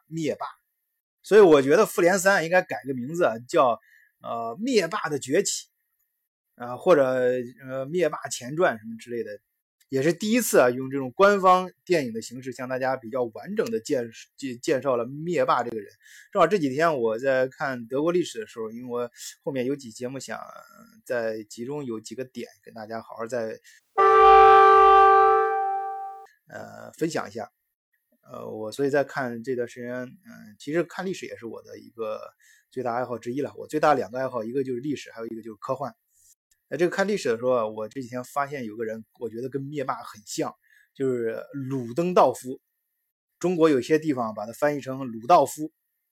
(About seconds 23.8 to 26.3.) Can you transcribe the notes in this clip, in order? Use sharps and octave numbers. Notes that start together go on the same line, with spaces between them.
G4 A4 G5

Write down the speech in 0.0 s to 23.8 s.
灭霸。所以我觉得《复联三》应该改个名字，叫呃《灭霸的崛起》啊，或者呃《灭霸前传》什么之类的。也是第一次啊，用这种官方电影的形式向大家比较完整的介介介绍了灭霸这个人。正好这几天我在看德国历史的时候，因为我后面有几节目想在集中有几个点跟大家好好再